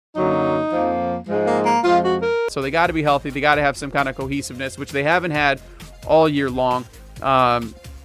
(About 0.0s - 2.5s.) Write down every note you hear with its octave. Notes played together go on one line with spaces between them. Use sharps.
F#2 D3 F#3 A#3 D#4
F2 F3 A#3
G#2 F3 G#3
A#3
A#3
F2 F3 G#3 F4
F#4
A#4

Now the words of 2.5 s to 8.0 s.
So they got to be healthy. They got to have some kind of cohesiveness, which they haven't had all year long. Um,